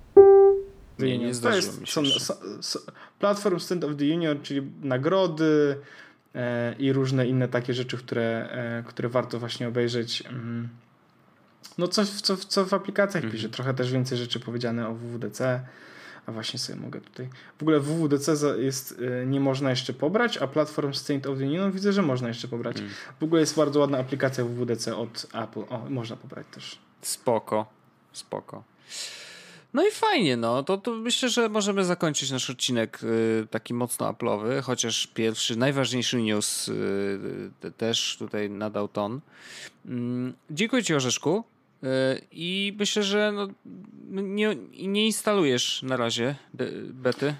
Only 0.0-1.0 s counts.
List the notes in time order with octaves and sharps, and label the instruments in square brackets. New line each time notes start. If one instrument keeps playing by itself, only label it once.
[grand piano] G4